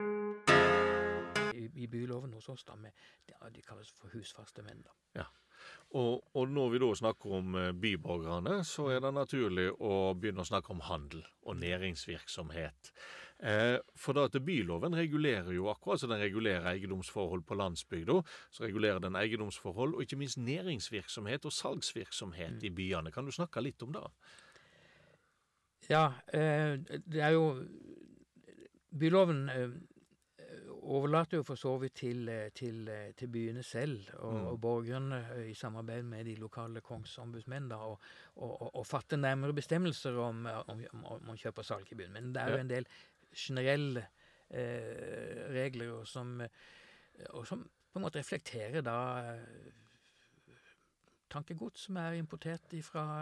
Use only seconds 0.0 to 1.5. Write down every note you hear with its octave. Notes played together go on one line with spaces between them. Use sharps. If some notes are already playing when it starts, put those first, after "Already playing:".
Already playing: G#3
F2 F3 G#3
G#3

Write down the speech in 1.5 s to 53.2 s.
i byloven hos oss, da, med, de kalles for husfaste menn. da. Ja. Og, og, når vi da snakker om eh, byborgerne, så er det naturlig å begynne å snakke om handel og næringsvirksomhet. Eh, for da at byloven regulerer jo akkurat som den regulerer eiendomsforhold på landsbygda, så regulerer den eiendomsforhold og ikke minst næringsvirksomhet og salgsvirksomhet mm. i byene. Kan du snakke litt om det? Ja, eh, det er jo Byloven eh, overlater jo for så vidt til, eh, til, eh, til byene selv og, mm. og borgerne eh, i samarbeid med de lokale kongsombudsmenn da, og, og, og, fatte nærmere bestemmelser om, om, om, kjøp og salg i byen. Men det er jo en del generelle eh, regler som, og som på en måte reflekterer da tankegods som er importert ifra,